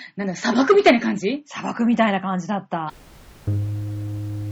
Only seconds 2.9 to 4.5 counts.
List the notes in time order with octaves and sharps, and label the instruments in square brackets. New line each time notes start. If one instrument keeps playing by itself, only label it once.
[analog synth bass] G#2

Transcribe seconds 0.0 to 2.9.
なんだ、砂漠みたいな感じ？砂漠みたいな感じだった。